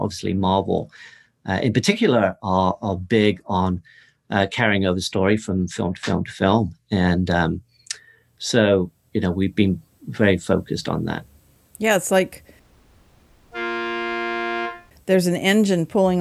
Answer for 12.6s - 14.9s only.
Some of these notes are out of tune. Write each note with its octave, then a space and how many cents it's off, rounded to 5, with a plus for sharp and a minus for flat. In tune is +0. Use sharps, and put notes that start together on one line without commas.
A#3 +0 F4 +0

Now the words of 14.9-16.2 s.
there's an engine pulling